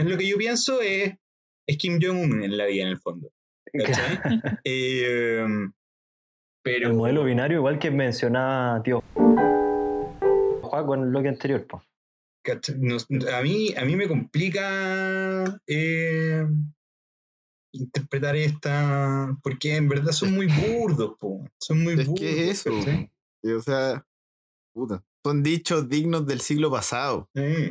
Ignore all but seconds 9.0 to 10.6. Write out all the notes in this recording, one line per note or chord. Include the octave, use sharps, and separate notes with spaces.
A3 A#3 D4 G4 A4
D4 G#4 B4 F#5 G5 B5
G4 A4 B4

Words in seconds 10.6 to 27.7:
Juan con el bloque anterior. a, mí, a mí me complica eh, interpretar esta, porque en verdad son muy burdos, son muy burdos. ¿Qué es eso? o sea, son dichos dignos del siglo pasado.